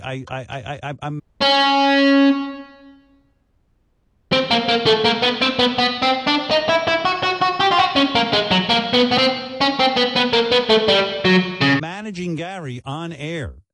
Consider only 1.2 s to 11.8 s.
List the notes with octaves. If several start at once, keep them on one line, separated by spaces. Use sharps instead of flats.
C#4
C4
A#3
A#3
A3
A#3
B3
C4
B3
B3
C4
D4
D#4
E4
E4
F#4
F#4
F#4
G4
F4
F#4
C#4
A#3
G#3
F#3
A#3
B3
B3
C4
C#4
C4
B3
B3
A#3
B3
A3
G3
F#3
C#3